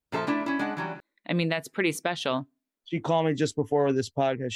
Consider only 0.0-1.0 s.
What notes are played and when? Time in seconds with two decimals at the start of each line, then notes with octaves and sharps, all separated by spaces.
0.12 A#2 F3 A4 E5 A5
0.27 A3 D4 E4
0.46 C#4 E4
0.59 G#3 D4 F#5
0.77 E3 F#3 G3